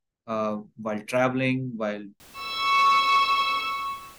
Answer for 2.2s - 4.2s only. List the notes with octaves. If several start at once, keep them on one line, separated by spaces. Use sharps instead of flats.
C#6 E6